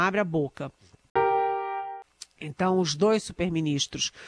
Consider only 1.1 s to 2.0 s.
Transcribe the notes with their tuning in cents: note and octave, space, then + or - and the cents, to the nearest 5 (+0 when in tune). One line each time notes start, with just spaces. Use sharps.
G4 +0 A#4 -5